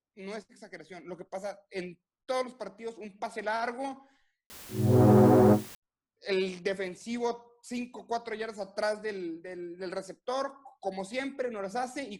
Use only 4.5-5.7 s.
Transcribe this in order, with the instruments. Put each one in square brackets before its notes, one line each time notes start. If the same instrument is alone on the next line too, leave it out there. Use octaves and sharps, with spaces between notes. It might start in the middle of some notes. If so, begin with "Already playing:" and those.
[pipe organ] G#2 B2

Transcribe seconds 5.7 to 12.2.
el defensivo 5, 4 yardas atrás del, del, receptor, como siempre nos las hace y